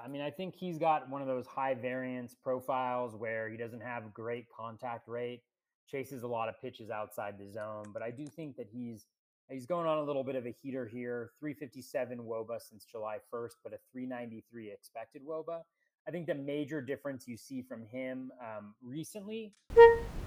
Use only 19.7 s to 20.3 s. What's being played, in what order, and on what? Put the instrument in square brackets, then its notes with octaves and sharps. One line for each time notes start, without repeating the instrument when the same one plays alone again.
[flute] A#4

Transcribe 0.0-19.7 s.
I mean, I think he's got one of those high variance profiles where he doesn't have great contact rate, chases a lot of pitches outside the zone, but I do think that he's he's going on a little bit of a heater here. 357 WOBA since July 1st, but a 393 expected WOBA. I think the major difference you see from him um, recently